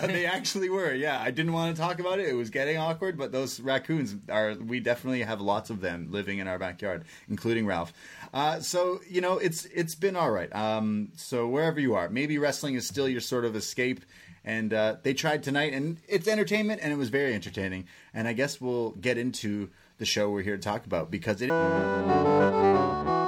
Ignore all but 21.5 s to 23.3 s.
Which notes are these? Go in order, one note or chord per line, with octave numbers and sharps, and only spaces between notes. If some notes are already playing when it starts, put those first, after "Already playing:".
Already playing: E3 B4
F#2
G3
F#2
D3 F#4
G2 A4
G3 B4
A4
G2
G4
C#3 F#4
D2
E3 F#4